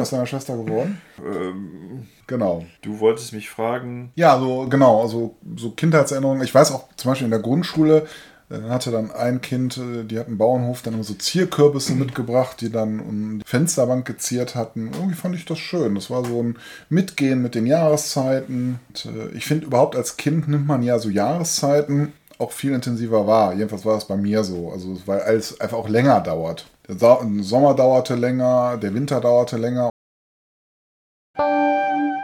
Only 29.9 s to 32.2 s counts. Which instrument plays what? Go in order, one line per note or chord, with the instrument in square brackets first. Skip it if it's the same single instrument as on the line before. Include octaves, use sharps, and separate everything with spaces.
[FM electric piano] D4 [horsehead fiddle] G5